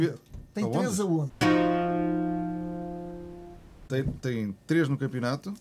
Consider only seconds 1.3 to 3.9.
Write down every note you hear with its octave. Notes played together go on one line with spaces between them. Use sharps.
F3 D#4 F#4